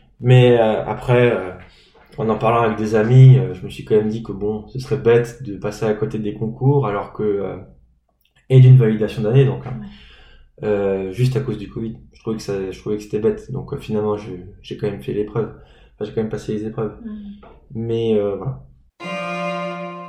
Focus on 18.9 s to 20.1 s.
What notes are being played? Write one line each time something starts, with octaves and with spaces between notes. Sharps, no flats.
F3 F4 D5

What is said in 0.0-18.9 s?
Mais euh, après euh, en en parlant avec des amis, euh, je me suis quand même dit que bon, ce serait bête de passer à côté des concours alors que euh, et d'une validation d'année donc hein, euh, juste à cause du Covid. Je trouvais que ça, je trouvais que c'était bête. Donc finalement, j'ai quand même fait l'épreuve. Enfin, j'ai quand même passé les épreuves. Mais voilà.